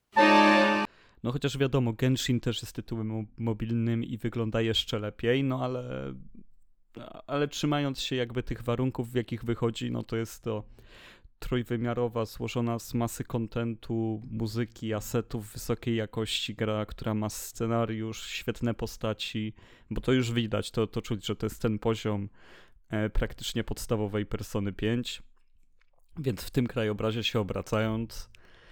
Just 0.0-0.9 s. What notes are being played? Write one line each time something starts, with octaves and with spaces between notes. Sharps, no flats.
G#3 D#4 F4 C#5 D5 A5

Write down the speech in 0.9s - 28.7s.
no chociaż wiadomo, Genshin też jest tytułem mobilnym i wygląda jeszcze lepiej, no ale, ale trzymając się jakby tych warunków, w jakich wychodzi, no to jest to trójwymiarowa, złożona z masy kontentu, muzyki, asetów wysokiej jakości gra, która ma scenariusz, świetne postaci, bo to już widać, to, to czuć, że to jest ten poziom e, praktycznie podstawowej Persony 5. Więc w tym krajobrazie się obracając,